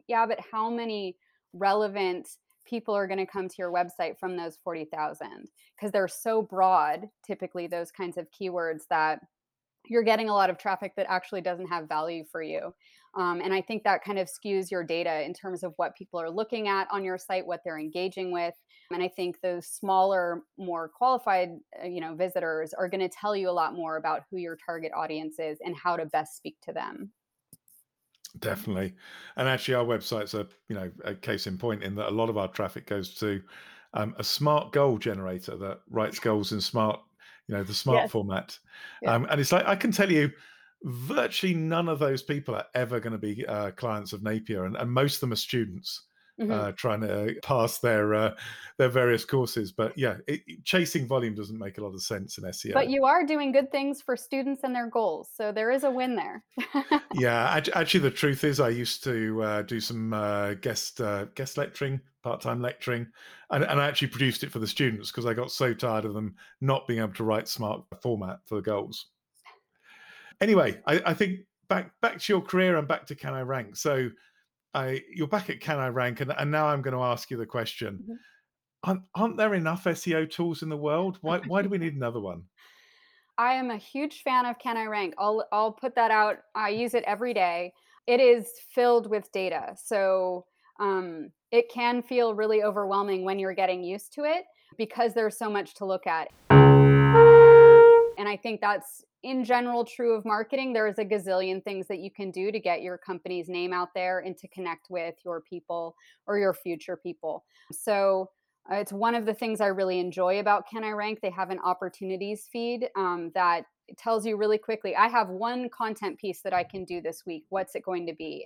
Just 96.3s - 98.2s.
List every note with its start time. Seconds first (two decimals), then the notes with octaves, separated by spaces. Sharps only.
96.50 C#2
97.15 A#4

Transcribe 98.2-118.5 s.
And I think that's in general true of marketing. There is a gazillion things that you can do to get your company's name out there and to connect with your people or your future people. So uh, it's one of the things I really enjoy about Can I Rank. They have an opportunities feed um, that tells you really quickly I have one content piece that I can do this week. What's it going to be?